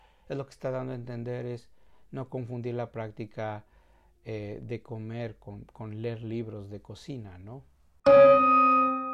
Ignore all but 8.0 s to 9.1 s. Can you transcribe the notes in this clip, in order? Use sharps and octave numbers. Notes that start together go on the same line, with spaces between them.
C4 C#4 D#6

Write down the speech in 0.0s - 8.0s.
es lo que está dando a entender es no confundir la práctica eh, de comer con, con, leer libros de cocina, ¿no?